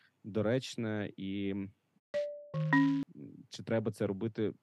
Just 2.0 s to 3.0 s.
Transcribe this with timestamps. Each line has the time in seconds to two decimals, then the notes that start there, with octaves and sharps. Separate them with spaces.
2.14 D5
2.54 D#3
2.73 C#4